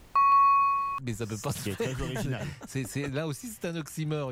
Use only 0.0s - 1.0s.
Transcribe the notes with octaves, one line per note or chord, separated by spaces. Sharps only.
C#6
C#6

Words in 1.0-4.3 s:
mais ça peut pas se très original. Là aussi, c'est un oxymore.